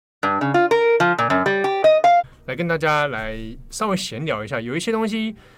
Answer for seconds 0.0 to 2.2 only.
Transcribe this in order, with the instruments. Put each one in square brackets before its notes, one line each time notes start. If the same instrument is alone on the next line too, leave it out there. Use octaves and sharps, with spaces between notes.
[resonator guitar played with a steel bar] G2
C#3
F4
A#4
F3
A#2
F#2
G3
G4
D#5
F5